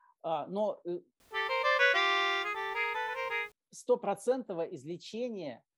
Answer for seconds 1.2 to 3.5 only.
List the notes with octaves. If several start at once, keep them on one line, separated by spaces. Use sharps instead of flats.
G4 A4
A#4 C5
C5 D5
B4 C#5
F4 G4
G#4
G4 A4
G#4 A#4
A4 B4
B4
A#4 C5
G#4 A#4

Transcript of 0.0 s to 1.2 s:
а, но э,